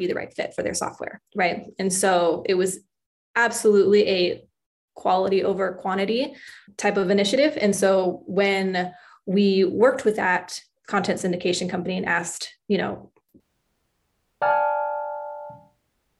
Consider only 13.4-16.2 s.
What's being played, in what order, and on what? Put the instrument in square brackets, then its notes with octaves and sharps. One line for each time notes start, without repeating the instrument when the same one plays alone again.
[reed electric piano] D5 F#5 G#5 A5 F6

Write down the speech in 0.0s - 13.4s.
be the right fit for their software. Right. And so it was absolutely a quality over quantity type of initiative. And so when we worked with that content syndication company and asked, you know,